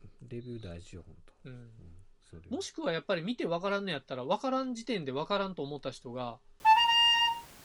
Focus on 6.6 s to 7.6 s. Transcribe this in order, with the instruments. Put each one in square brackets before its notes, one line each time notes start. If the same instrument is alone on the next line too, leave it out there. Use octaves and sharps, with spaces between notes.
[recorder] A5
A#5
A#5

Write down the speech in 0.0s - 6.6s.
レビュー大事よ、本当。うんうん。それはもしくはやっぱり見て分からんのやったら、分からん時点で分からんと思った人が